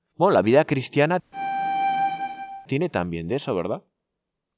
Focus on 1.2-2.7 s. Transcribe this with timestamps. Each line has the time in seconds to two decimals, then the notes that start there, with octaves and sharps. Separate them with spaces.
1.35 G5